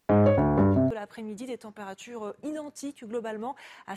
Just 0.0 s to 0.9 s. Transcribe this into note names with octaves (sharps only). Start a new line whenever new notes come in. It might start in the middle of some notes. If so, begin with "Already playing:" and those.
G#2
C#5
D2
G2
C3